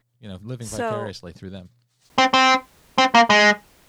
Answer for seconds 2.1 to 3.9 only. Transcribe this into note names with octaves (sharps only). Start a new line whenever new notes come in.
C4
C4
C4
A#3
G#3